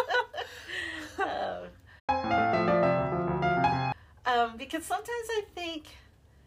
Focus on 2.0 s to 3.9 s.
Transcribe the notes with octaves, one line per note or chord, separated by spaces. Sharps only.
C4 G#5
A2
F5
A3
F3 E5
F3 D5
C3 E5
D2
F3
D2
F3 F5
C3
G#5
C3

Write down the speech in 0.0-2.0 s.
Oh.